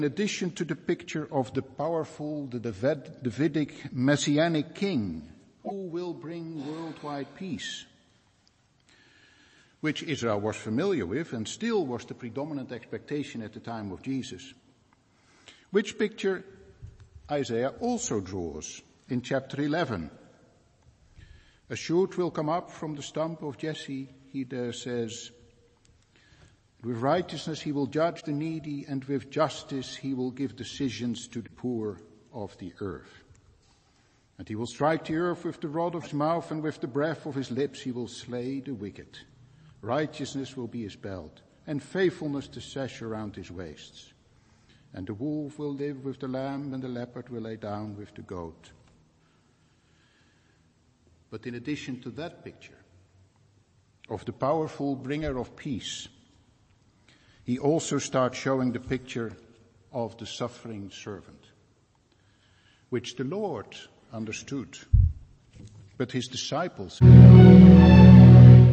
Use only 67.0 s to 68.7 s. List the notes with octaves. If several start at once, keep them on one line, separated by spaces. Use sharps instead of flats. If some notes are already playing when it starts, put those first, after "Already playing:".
Already playing: E2 B2 F#3
F#5
A5